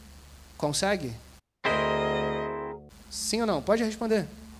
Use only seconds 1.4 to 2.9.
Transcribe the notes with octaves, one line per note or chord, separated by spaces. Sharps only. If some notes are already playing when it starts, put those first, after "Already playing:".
D2 C4 E4 G#4 A#4 C5 D#5